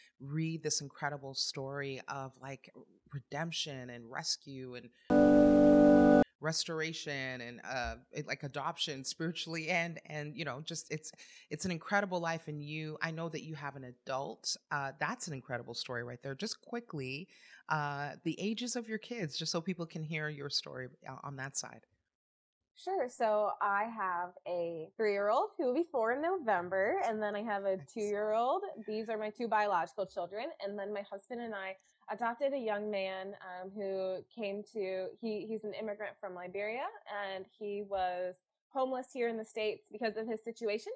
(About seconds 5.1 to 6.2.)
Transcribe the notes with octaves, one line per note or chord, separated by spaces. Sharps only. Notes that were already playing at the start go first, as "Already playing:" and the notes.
Already playing: D3 G3 B3 D4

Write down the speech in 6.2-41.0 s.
restoration and uh like adoption spiritually and and you know just it's it's an incredible life and you i know that you have an adult uh that's an incredible story right there. Just quickly uh the ages of your kids just so people can hear your story uh, on that side Sure. So I have a three year old who will be four in November, and then I have a two year old. These are my two biological children. And then my husband and I adopted a young man um, who came to, he, he's an immigrant from Liberia, and he was homeless here in the States because of his situation.